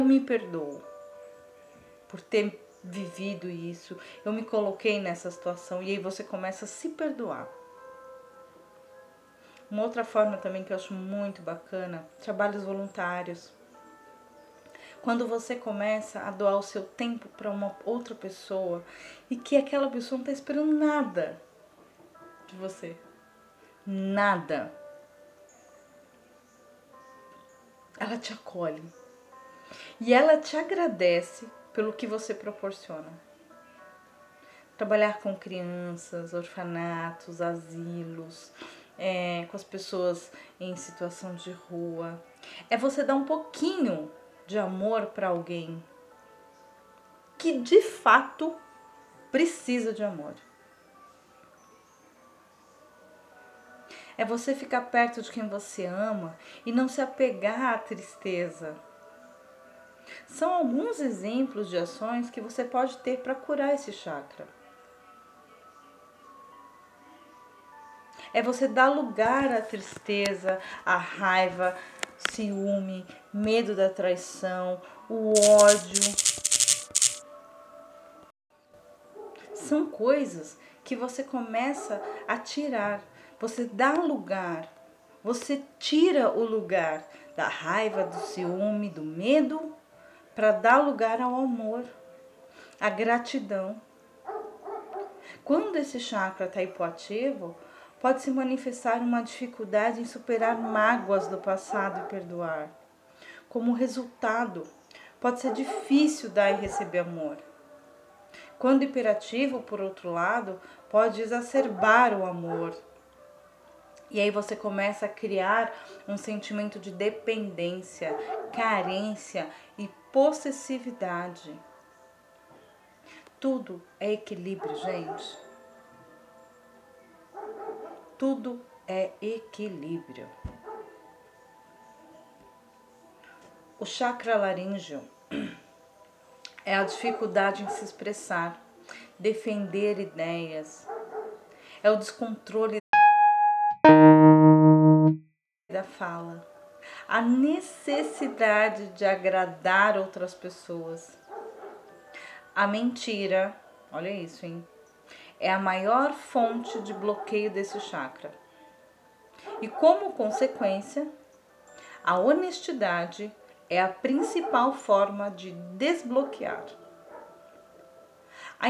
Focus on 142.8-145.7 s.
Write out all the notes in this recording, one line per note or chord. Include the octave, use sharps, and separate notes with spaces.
G#5
D#3 D#4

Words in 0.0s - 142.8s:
me perdoo por ter vivido isso, eu me coloquei nessa situação e aí você começa a se perdoar. Uma outra forma também que eu acho muito bacana, trabalhos voluntários. Quando você começa a doar o seu tempo para uma outra pessoa e que aquela pessoa não está esperando nada de você. Nada. Ela te acolhe. E ela te agradece pelo que você proporciona. Trabalhar com crianças, orfanatos, asilos, é, com as pessoas em situação de rua. É você dar um pouquinho de amor para alguém que de fato precisa de amor. É você ficar perto de quem você ama e não se apegar à tristeza. São alguns exemplos de ações que você pode ter para curar esse chakra. É você dar lugar à tristeza, à raiva, ciúme, medo da traição, o ódio. São coisas que você começa a tirar. Você dá lugar. Você tira o lugar da raiva, do ciúme, do medo, para dar lugar ao amor, à gratidão. Quando esse chakra está hipoativo, pode se manifestar uma dificuldade em superar mágoas do passado e perdoar. Como resultado, pode ser difícil dar e receber amor. Quando hiperativo, por outro lado, pode exacerbar o amor. E aí você começa a criar um sentimento de dependência, carência e possessividade. Tudo é equilíbrio, gente. Tudo é equilíbrio. O chakra laríngeo é a dificuldade em se expressar, defender ideias, é o descontrole